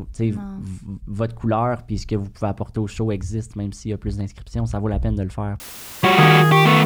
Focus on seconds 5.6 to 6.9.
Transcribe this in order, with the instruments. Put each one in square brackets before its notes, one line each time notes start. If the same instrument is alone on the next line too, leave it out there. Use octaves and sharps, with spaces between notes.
[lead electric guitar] G3 F#4 [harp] F4 [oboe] C#5
[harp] D#3 D#4 [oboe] G#4
[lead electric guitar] G4 [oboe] C#6
[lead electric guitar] A3 B3 [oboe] C#6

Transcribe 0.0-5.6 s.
Tu sais, votre couleur puis ce que vous pouvez apporter au show existe, même s'il y a plus d'inscriptions, ça vaut la peine de le faire.